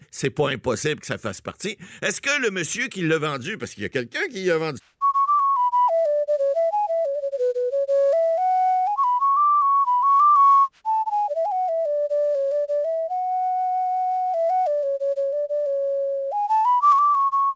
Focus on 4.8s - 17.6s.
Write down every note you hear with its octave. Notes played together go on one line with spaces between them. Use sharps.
C#6
C#6
D6
C#6
B5
B5
E5
D5
D5
C#5
E5
G#5
E5
C#5
D5
C#5
C#5
B4
B4
C#5
C#5
E5
F#5
G#5
C#6
B5
C#6
D6
C#6
B5
C#6
D6
C#6
A5
A5
G#5
D5
E5
G#5
F#5
E5
D5
D5
C#5
D5
D5
E5
F#5
E5
F#5
D5
C#5
C#5
C#5
D5
D5
C#5
G#5
A5
B5
D6
C#6
D6
C#6
C#6